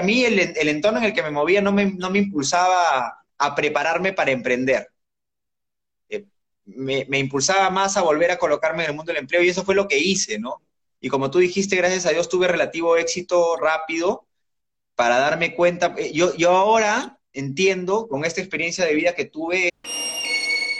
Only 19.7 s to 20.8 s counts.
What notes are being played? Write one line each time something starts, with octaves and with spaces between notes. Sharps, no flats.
F7
C#7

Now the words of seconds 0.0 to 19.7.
a mí el, entorno en el que me movía no me, no me impulsaba a prepararme para emprender me, impulsaba más a volver a colocarme en el mundo del empleo y eso fue lo que hice, ¿no? Y como tú dijiste, gracias a Dios tuve relativo éxito rápido para darme cuenta. Eh, yo, yo ahora entiendo con esta experiencia de vida que tuve,